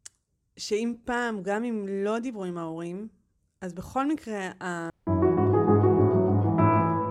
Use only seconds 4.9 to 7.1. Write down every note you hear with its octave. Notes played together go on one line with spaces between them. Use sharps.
F#2 E4
E3 F#4
G#2 F#4
E3 G#4
G#2 G#4
E3 F#4
A2
F#3
G#2
E3
A2 E4
E3